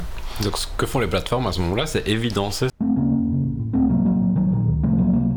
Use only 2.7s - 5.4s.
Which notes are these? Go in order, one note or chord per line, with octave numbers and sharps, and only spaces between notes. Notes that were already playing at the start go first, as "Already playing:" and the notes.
F1 A3 C4
D#2 C#3 A#3 C#4
F1
F2 C#3
A1
A2
C#2 A3 C4
C3 F#3 A#3
A1 F#3 A#3
A2
A#1 D#3 F#3
A#2 D#3
C#2
C3 F3 A3
C#2 F#3 A#3
C3 F#3 A#3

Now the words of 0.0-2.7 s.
hein. Donc ce que font les plateformes à ce moment-là, c'est évidencer